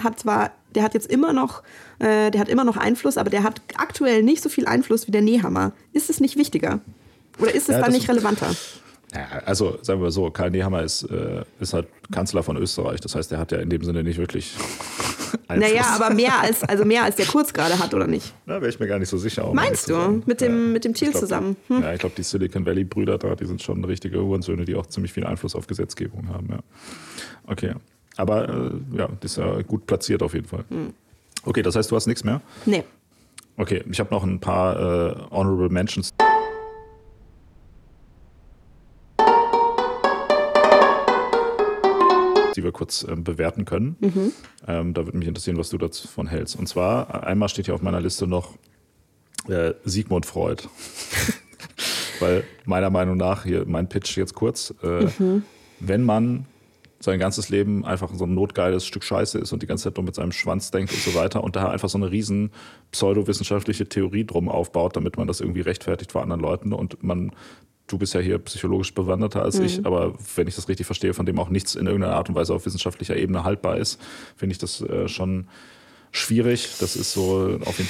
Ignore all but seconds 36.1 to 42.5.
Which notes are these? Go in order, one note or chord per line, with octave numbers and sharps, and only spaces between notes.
A4
A4
A#4
A#4
B4
C#5
D5
D5
D#5
D5
C#5
B4
A#4
G#4
G4
F4
F#4
G#4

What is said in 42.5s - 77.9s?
die wir kurz äh, bewerten können. Mhm. Ähm, da würde mich interessieren, was du davon hältst. Und zwar, einmal steht hier auf meiner Liste noch äh, Sigmund Freud. Weil meiner Meinung nach, hier mein Pitch jetzt kurz, äh, mhm. wenn man sein ganzes Leben einfach so ein notgeiles Stück Scheiße ist und die ganze Zeit nur mit seinem Schwanz denkt und so weiter und da einfach so eine riesen pseudowissenschaftliche Theorie drum aufbaut, damit man das irgendwie rechtfertigt vor anderen Leuten und man du bist ja hier psychologisch bewanderter als mhm. ich, aber wenn ich das richtig verstehe, von dem auch nichts in irgendeiner Art und Weise auf wissenschaftlicher Ebene haltbar ist, finde ich das äh, schon schwierig. Das ist so auf jeden